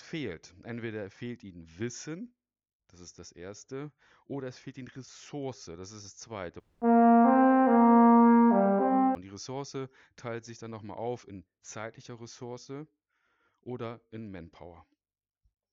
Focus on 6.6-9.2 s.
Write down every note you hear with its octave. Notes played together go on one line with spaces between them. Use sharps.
A#3
C4
A#3
G3
C4